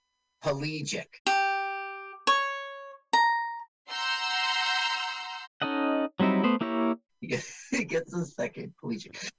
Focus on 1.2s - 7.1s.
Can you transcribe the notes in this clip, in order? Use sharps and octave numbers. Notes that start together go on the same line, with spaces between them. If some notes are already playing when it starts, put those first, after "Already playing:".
G4
C#5
A#5
F#5 A#5 C6 E6 G6
C#4 D#4 A4 D#5 F#5
F#3 G3 C4 D#4 E4
A3 B3 C5
A#3 E4 G4 A#4 C#5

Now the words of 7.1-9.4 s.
he gets a second pelagic.